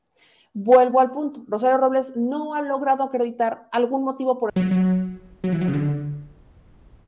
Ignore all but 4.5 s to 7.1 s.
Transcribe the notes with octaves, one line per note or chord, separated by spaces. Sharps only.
F#3
F#3
F#3
E3
F#3
C#3
D3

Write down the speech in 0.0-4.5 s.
Vuelvo al punto. Rosario Robles no ha logrado acreditar algún motivo por